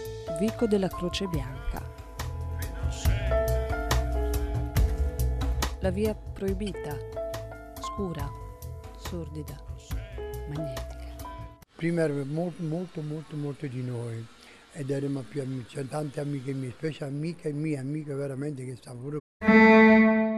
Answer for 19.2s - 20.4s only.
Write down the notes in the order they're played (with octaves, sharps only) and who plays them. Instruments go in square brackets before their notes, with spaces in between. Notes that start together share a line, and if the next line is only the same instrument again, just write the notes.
[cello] A3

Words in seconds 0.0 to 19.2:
Vico della Croce Bianca. La via proibita, scura, sordida, magnetica. Prima erano molto, molto, molto, molto di noi ed erano più amici, tante amiche mie, specie amiche mie, amiche veramente che stanno pure